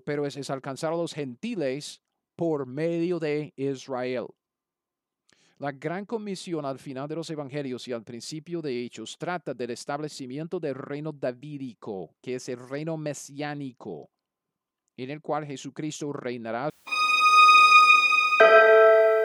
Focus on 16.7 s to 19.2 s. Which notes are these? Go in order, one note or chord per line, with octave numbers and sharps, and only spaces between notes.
D#6
A4 E5 G6